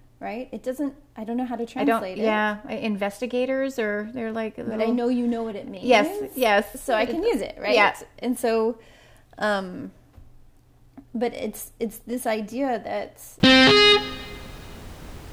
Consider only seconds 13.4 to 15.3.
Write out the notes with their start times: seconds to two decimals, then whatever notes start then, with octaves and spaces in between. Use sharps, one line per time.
13.44 C4
13.67 G#4